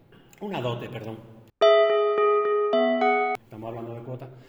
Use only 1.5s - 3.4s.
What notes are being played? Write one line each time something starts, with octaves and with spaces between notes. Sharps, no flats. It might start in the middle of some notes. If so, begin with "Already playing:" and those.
G#4 E5
G#4
G#4
G#4
B3 E5
G#4 F#5